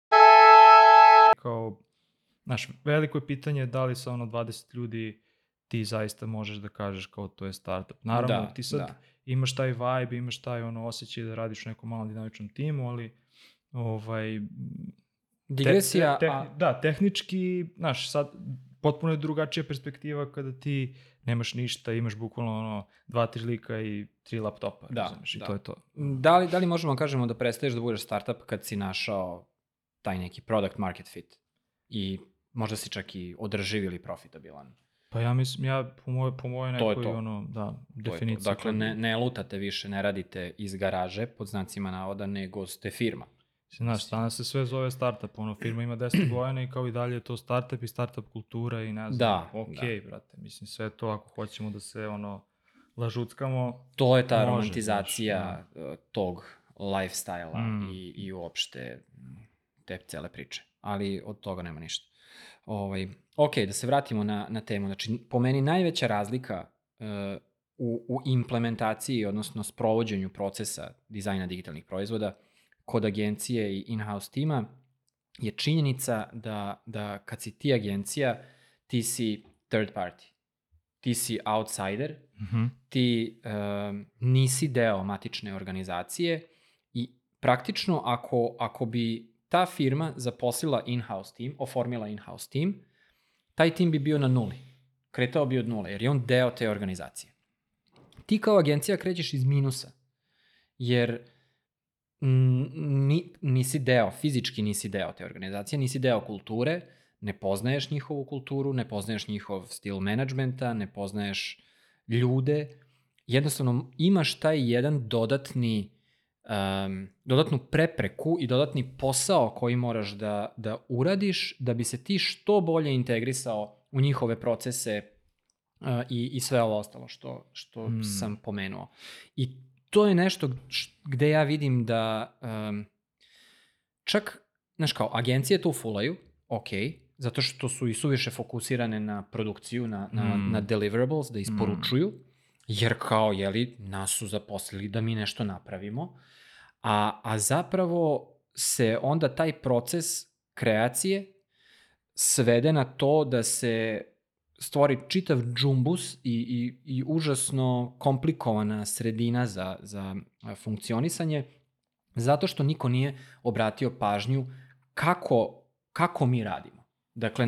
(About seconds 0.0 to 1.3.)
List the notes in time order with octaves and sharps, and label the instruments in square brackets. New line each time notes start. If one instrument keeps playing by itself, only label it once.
[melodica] A4 E5 G#5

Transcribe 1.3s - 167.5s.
kao, znaš, veliko je pitanje da li sa ono 20 ljudi ti zaista možeš da kažeš kao to je startup. Naravno, Da, ti sad da. imaš taj vibe, imaš taj ono osjećaj da radiš u nekom malom dinamičnom timu, ali ovaj, Digresija, te, te, a, da, tehnički, znaš, sad potpuno je drugačija perspektiva kada ti nemaš ništa, imaš bukvalno ono dva, tri lika i tri laptopa, Da, razumeš, i da. to je to. da li, da li možemo kažemo da prestaješ da budeš startup kad si našao taj neki product market fit i možda si čak i održiv ili profitabilan? Pa ja mislim, ja po mojoj, po mojoj To je nekoj, to. ono, da, To definiciji. to. Dakle, ne, ne lutate više, ne radite iz garaže, pod znacima navoda, nego ste firma. Znaš, danas se sve zove startup, ono, firma ima 10 godina i kao i dalje je to startup i startup kultura i ne znam, Da, ok, da. brate, mislim, sve to ako hoćemo da se, ono, lažuckamo, To je ta Može, romantizacija uh, tog lifestyle-a Mm. i, i uopšte mm, te cele priče. Ali od toga nema ništa. Ovaj, ok, da se vratimo na, na temu. Znači, po meni najveća razlika uh, u, u implementaciji, odnosno sprovođenju procesa dizajna digitalnih proizvoda kod agencije i in-house tima je činjenica da, da kad si ti agencija, ti si third party. Ti si outsider, Mhm. ti um, nisi deo matične organizacije i praktično ako, ako bi ta firma zaposlila in-house team, oformila in-house team, taj tim bi bio na nuli. Kretao bi od nule, jer je on deo te organizacije. Ti kao agencija krećeš iz minusa, jer ni, nisi deo, fizički nisi deo te organizacije, nisi deo kulture, ne poznaješ njihovu kulturu, ne poznaješ njihov stil menadžmenta, ne poznaješ ljude jednostavno imaš taj jedan dodatni um, dodatnu prepreku i dodatni posao koji moraš da, da uradiš da bi se ti što bolje integrisao u njihove procese uh, i, i sve ovo ostalo što, što hmm. sam pomenuo. I to je nešto gde ja vidim da um, čak, znaš kao, agencije tu fulaju, ok, zato što su i suviše fokusirane na produkciju, na, na, mm. na deliverables, da isporučuju, mm. Jer kao, jeli, nas su zaposlili da mi nešto napravimo, a, a zapravo se onda taj proces kreacije svede na to da se stvori čitav džumbus i, i, i užasno komplikovana sredina za, za funkcionisanje, zato što niko nije obratio pažnju kako, kako mi radimo. Dakle,